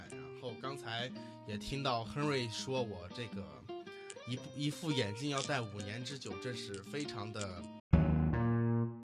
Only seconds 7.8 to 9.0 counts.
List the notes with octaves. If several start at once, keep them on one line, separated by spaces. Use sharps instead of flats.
D#2 F#3
A#2